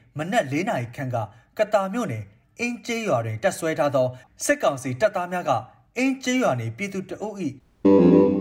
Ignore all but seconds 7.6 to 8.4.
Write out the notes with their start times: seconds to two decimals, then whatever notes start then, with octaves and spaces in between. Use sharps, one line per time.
7.84 G2
7.98 F2
8.11 G2